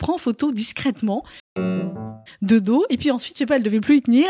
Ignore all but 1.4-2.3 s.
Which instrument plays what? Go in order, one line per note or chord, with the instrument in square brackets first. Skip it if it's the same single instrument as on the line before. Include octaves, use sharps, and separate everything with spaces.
[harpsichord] F#2 [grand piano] A2
[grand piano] E3 G3
A2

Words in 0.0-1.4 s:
prend en photo discrètement